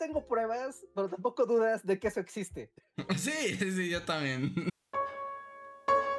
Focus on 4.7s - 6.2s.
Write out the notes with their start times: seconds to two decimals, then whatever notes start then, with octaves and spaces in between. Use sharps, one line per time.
4.93 C#5 C#6
5.88 C#5 C#6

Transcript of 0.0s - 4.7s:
tengo pruebas, pero tampoco dudas de que eso existe. Sí, sí, yo también,